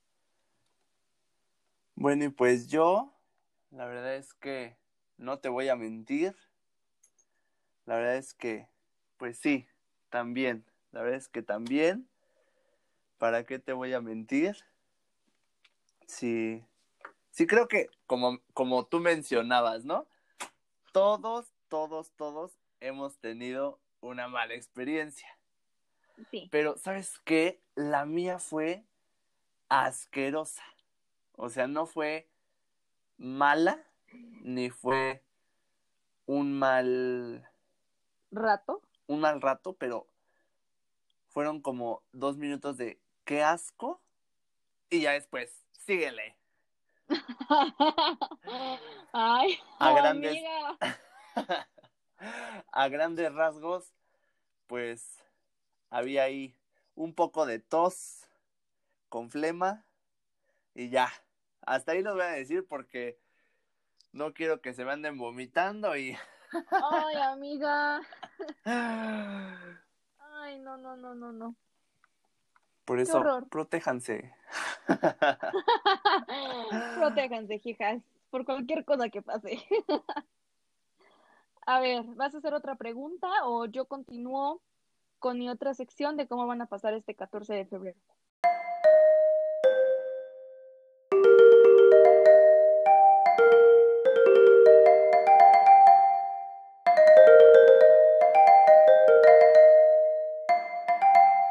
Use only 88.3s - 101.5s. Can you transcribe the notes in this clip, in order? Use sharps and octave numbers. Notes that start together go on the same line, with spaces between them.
F5
D#5
C5
G4
A#4
A#4
A#4
G4
A#4
D#5
F5
D#5
G5
F5
A#4
A#4
C5
A#4
G4
A#4
A#4
D#5
F5
F5
G5
F5
F5
G5
F5
F5
D#5
D#5
C5
A#4
A#4
C5
C5
D#5
F5
G5
F5
D#5
C5
A#4
D#5
F5
F5
D#5
F5
F5
G5
F5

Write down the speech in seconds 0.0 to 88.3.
Bueno, y pues yo, la verdad es que no te voy a mentir. La verdad es que, pues sí, también. La verdad es que también. ¿Para qué te voy a mentir? Sí, sí creo que, como, como tú mencionabas, ¿no? Todos, todos, todos hemos tenido una mala experiencia. Sí. Pero, ¿sabes qué? La mía fue asquerosa. O sea, no fue mala, ni fue un mal ¿Rato? un mal rato, pero fueron como dos minutos de qué asco y ya después, síguele. Ay, A grandes- amiga. A grandes rasgos, pues había ahí un poco de tos con flema y ya. Hasta ahí lo voy a decir porque no quiero que se me anden vomitando y... Ay, amiga. Ay, no, no, no, no, no. Por eso, protéjanse. Protéjanse, hijas, por cualquier cosa que pase. A ver, ¿vas a hacer otra pregunta o yo continúo con mi otra sección de cómo van a pasar este 14 de febrero?